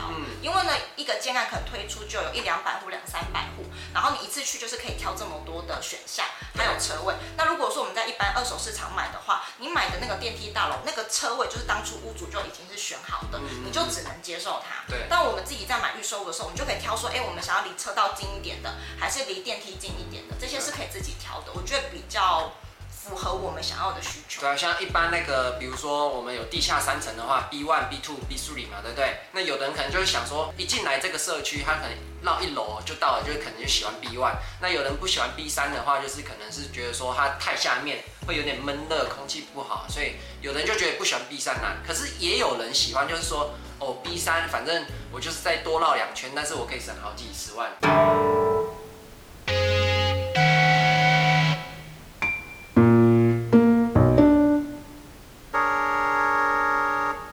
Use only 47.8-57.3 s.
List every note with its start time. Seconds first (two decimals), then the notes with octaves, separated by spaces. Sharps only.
47.83 F#2 A2 D3 E3 G3
49.48 F#2 G#3 G#4 C5
50.36 D#3 C#4 E4 F#5
52.22 D7
52.76 A#2
53.53 A#3
53.95 B1
54.18 D4
55.54 D4 G#4 A#4 C#5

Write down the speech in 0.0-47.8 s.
嗯，因为呢，一个建案可能推出就有一两百户、两三百户，然后你一次去就是可以挑这么多的选项，还有车位。那如果说我们在一般二手市场买的话，你买的那个电梯大楼那个车位就是当初屋主就已经是选好的，嗯、你就只能接受它。对。但我们自己在买预售的时候，我们就可以挑说，哎、欸，我们想要离车道近一点的，还是离电梯近一点的，这些是可以自己挑的。我觉得比较符合我们想要的需求。对啊，像一般那个，比如说我们有地下三层的话，B one、B two、B three 嘛，对不对？那有的人可能就会想说，一进来这个社区，他可能 绕一楼就到了，就可能就喜欢 B one。那有人不喜欢 B 三的话，就是可能是觉得说它太下面。会有点闷热，空气不好，所以有人就觉得不喜欢 B 三呐。可是也有人喜欢，就是说哦 B 三，反正我就是再多绕两圈，但是我可以省好几十万。